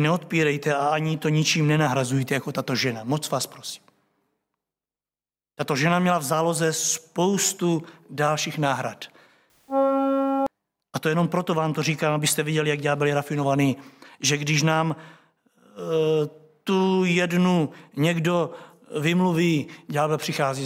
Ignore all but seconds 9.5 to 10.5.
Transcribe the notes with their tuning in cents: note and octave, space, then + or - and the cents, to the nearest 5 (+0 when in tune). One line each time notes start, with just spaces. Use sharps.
C#4 -35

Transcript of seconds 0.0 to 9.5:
neodpírejte a ani to ničím nenahrazujte jako tato žena. Moc vás prosím. Tato žena měla v záloze spoustu dalších náhrad.